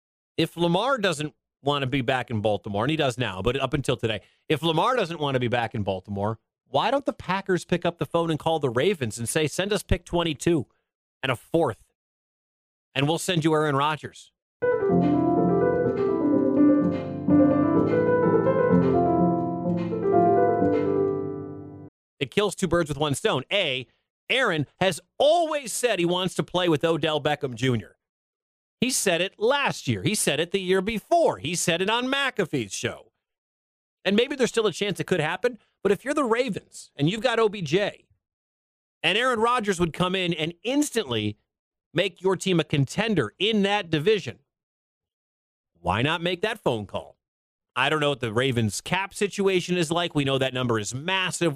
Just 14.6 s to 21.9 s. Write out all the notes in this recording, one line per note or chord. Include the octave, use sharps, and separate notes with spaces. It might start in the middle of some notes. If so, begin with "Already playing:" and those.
B4
A4
G4
F2 C3 F3 F4
D4
E4
F4
F2 C3 F3 A4
G4
B4
B4
B2 G3 A4
G4
E4
D4
B2 G3 C4
C4
D4
C4
G2 D3 F3
G2 D3 F3 D4
C4
D4
E4
A2 E3 G3 A4
B4
B4
A2 E3 G3 A4
A4
C5
B4
F2 C3 F3 A4
G4
F4
E4
F2 C3 F3
A2 F3
A4
G4
A2 F3 F4
G4
B4
A4
G2 D3 G3 B4
A4
G4
G4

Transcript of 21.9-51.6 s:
It kills two birds with one stone. A, Aaron has always said he wants to play with Odell Beckham Jr. He said it last year. He said it the year before. He said it on McAfee's show. And maybe there's still a chance it could happen. But if you're the Ravens and you've got OBJ, and Aaron Rodgers would come in and instantly make your team a contender in that division, why not make that phone call? I don't know what the Ravens cap situation is like. We know that number is massive.